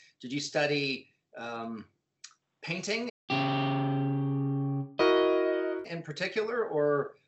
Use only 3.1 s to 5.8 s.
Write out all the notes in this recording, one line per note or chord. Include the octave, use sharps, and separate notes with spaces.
C#3 G4
E4 F#4 A#4 D#5